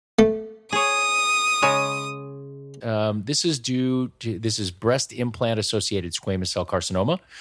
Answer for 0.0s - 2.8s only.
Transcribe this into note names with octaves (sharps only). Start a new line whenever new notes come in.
A3
G#4 C#5 D#6
C#3 G#3 C#5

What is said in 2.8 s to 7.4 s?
Um, this is due to this is breast implant associated squamous cell carcinoma.